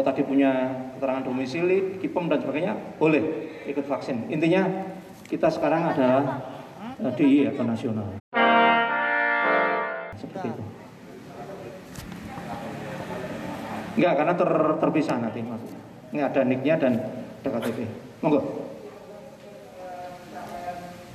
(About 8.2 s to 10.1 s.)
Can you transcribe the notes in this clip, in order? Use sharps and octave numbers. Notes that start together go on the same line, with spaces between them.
C3 D#3 G3 A#3
A#3 D4
G2 F3 A3